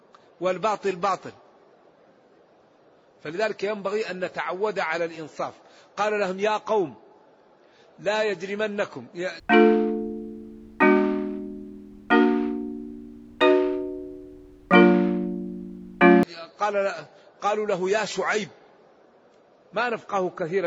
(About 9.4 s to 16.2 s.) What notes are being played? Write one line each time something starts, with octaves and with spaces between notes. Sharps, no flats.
A3 D4 F4 A4
G#3 B3 D4 F#4
A#3 D4 F#4 A#4
D4 F#4 B4 D#5
F#3 A#3 D4 F4 A#4
F#3 A3 C#4 F4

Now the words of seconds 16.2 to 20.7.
قال قالوا له يا شعيب ما نفقه كثيرا